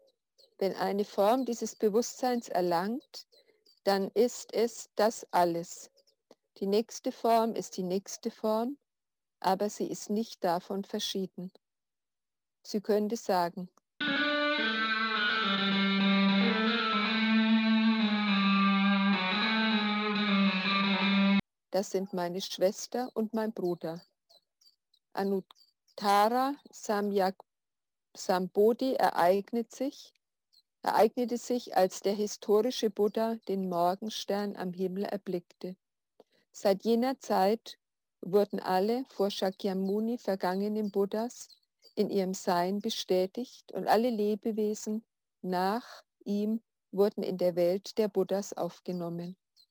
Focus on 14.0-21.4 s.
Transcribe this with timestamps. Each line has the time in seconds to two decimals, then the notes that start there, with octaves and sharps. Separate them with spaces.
14.01 D4
14.08 C#4
14.16 D4
14.58 A3
15.15 G#3
15.29 A3
15.43 G3
15.58 G3
15.72 G3
16.01 G3
16.29 G3
16.41 A#3
16.48 A3
16.67 A#3
16.79 A3
16.93 G#3
17.05 A3
18.00 G#3
18.28 G3
19.13 F#3
19.31 G#3
19.42 A3
19.70 G#3
20.15 G#3
20.28 G3
20.46 F#3
20.65 G3
20.84 G3
20.93 F#3
21.01 G3